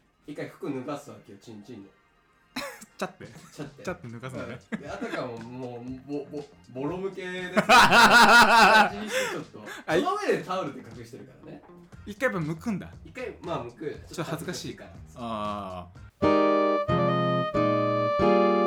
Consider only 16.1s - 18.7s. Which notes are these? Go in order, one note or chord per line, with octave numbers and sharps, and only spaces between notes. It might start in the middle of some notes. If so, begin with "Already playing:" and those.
G#3 D#4 G4 A#4 D5
C3 F3 G#3 D#5
D5
D#5
A#2 G#3 D#4 D5
G3 A#3 F4 G#4